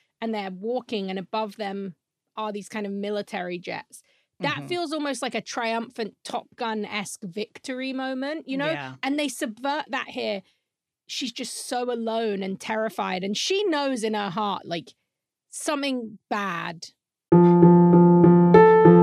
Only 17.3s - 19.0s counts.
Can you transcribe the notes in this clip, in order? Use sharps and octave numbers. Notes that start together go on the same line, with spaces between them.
F3
F3
F3
F3
A4
F3